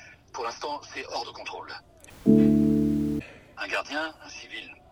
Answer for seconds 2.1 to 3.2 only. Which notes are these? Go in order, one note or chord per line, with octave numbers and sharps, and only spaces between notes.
D2 D3 A3 E4